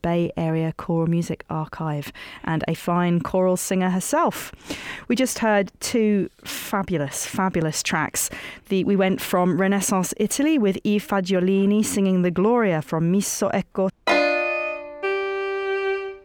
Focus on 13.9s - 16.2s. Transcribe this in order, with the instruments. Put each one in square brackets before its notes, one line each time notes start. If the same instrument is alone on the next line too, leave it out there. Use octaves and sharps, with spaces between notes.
[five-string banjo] D4 F4 B5 [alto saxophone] D#5
[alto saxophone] G4